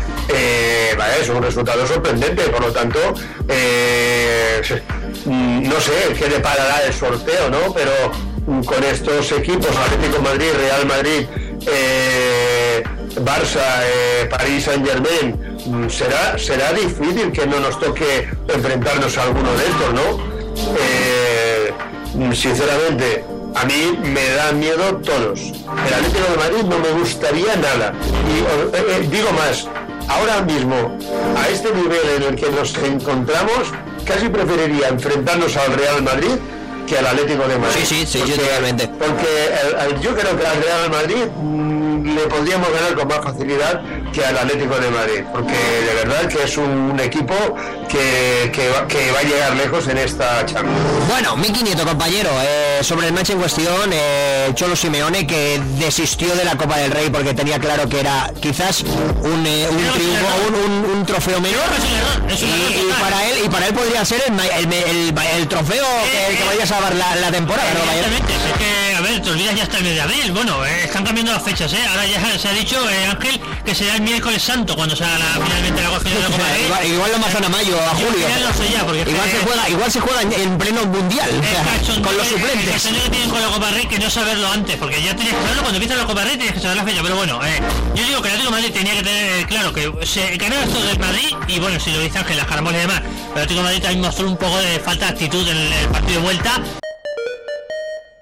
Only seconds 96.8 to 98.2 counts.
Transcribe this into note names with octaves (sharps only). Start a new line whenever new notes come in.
D#5
D5
A#4
B4
D5
D#5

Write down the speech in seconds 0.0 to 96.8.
Eh, es un resultado sorprendente por lo tanto eh, no sé qué deparará el sorteo no pero con estos equipos Atlético Madrid Real Madrid eh, Barça París Saint Germain será será difícil que no nos toque enfrentarnos a alguno de estos no eh, sinceramente, a mí me dan miedo todos. El Atlético de Madrid no me gustaría nada. Y eh, eh, digo más, ahora mismo, a este nivel en el que nos encontramos, casi preferiría enfrentarnos al Real Madrid que al Atlético de Madrid. Sí, sí, sí, porque, yo totalmente. Porque yo creo que al Real Madrid mm, le podríamos ganar con más facilidad que al Atlético de Madrid, porque de verdad que es un, equipo que, que, va, a llegar lejos en esta Champions. Bueno, Miki Nieto, compañero, eh, sobre el match en cuestión, eh, Cholo Simeone que desistió de la Copa del Rey porque tenía claro que era quizás un, eh, un triunfo, un, un, trofeo menor. Y, para él y para él podría ser el, el, el, trofeo que, que vaya a salvar la, la temporada. ¿no? es que, a ver, te olvidas ya hasta el mes de abril. Bueno, están cambiando las fechas, ¿eh? Ahora ya se ha dicho, Ángel, que será el miércoles santo cuando sea la, finalmente la final de la Copa igual, igual lo mazan a mayo a julio igual se juega igual se juega en, pleno mundial con los suplentes. el que tienen con la Copa Rey que no saberlo antes porque ya tienes que saberlo cuando empieza la Copa Rey tienes que saber la fecha pero bueno eh, yo digo que el Atlético Madrid tenía que tener claro que se ganaba esto del Madrid y bueno si lo dice Ángel las caramoles y demás pero el Atlético Madrid también mostró un poco de falta de actitud en el partido de vuelta